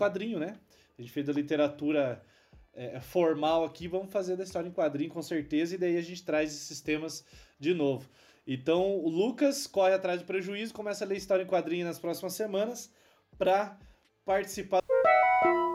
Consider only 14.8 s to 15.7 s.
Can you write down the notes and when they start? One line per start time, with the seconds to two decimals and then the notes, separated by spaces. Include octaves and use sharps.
14.89 A#4 C5
15.05 D#5 E5 F#5
15.23 B5
15.42 F4 E5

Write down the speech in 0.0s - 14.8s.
quadrinho, né? A gente fez da literatura é, formal aqui, vamos fazer da história em quadrinho com certeza, e daí a gente traz esses temas de novo. Então o Lucas corre atrás do prejuízo, começa a ler história em quadrinho nas próximas semanas pra participar